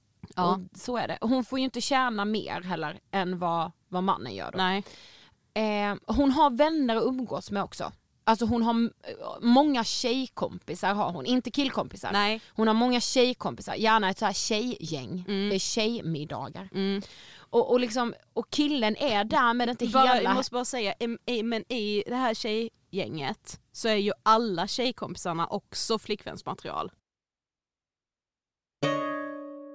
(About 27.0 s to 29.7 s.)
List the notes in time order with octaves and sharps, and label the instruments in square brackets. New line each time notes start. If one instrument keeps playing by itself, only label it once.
[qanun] D4 C#5 D#5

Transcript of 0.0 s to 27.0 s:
Ja. Och så är det. Hon får ju inte tjäna mer heller än vad, vad mannen gör då. Nej. Eh, hon har vänner att umgås med också. Alltså hon har m- många tjejkompisar har hon, inte killkompisar. Nej. Hon har många tjejkompisar, gärna ett så här tjejgäng. Det är tjejmiddagar. Och, och, liksom, och killen är där men inte Bara, hela... jag måste bara säga, men i det här tjejgänget så är ju alla tjejkompisarna också flickvänsmaterial.